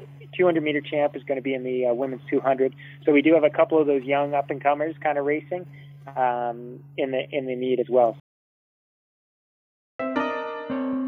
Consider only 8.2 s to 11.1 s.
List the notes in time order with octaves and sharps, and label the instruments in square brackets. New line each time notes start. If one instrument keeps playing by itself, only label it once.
[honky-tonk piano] C4 [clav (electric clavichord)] E5
[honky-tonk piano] D4 [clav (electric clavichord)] A#4 D#5
[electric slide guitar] C4 C#5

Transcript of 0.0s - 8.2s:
200 meter champ, is going to be in the uh, women's 200. So we do have a couple of those young up and comers kind of racing um, in the in the meet as well.